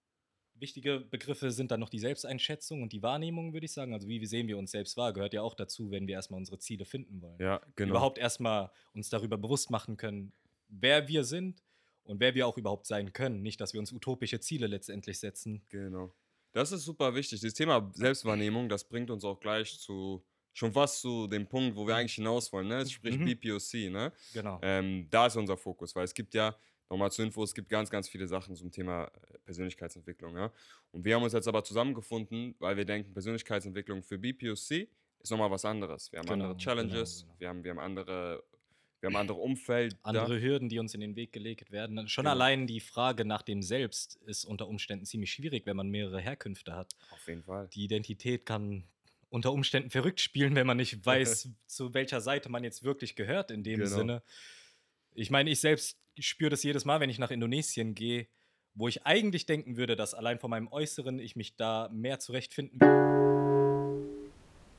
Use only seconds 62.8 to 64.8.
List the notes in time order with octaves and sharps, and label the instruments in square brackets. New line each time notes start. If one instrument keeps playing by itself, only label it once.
[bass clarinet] C#3 [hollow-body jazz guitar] D4 F#4 G#4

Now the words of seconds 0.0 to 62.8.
Wichtige Begriffe sind dann noch die Selbsteinschätzung und die Wahrnehmung, würde ich sagen. Also wie sehen wir uns selbst wahr, gehört ja auch dazu, wenn wir erstmal unsere Ziele finden wollen. Ja, genau. Überhaupt erstmal uns darüber bewusst machen können, wer wir sind und wer wir auch überhaupt sein können. Nicht, dass wir uns utopische Ziele letztendlich setzen. Genau. Das ist super wichtig. Das Thema Selbstwahrnehmung, das bringt uns auch gleich zu schon fast zu dem Punkt, wo wir eigentlich hinaus wollen, ne? sprich mhm. BPOC. Ne? Genau. Ähm, da ist unser Fokus, weil es gibt ja, nochmal zur Info, es gibt ganz, ganz viele Sachen zum Thema äh, Persönlichkeitsentwicklung. Ja? Und wir haben uns jetzt aber zusammengefunden, weil wir denken, Persönlichkeitsentwicklung für BPOC ist nochmal was anderes. Wir haben genau, andere Challenges, genau, genau. Wir, haben, wir haben andere wir haben andere Umfeld. Andere Hürden, die uns in den Weg gelegt werden. Schon genau. allein die Frage nach dem Selbst ist unter Umständen ziemlich schwierig, wenn man mehrere Herkünfte hat. Auf jeden Fall. Die Identität kann unter Umständen verrückt spielen, wenn man nicht weiß, zu welcher Seite man jetzt wirklich gehört in dem genau. Sinne. Ich meine, ich selbst spüre das jedes Mal, wenn ich nach Indonesien gehe, wo ich eigentlich denken würde, dass allein von meinem Äußeren ich mich da mehr zurechtfinden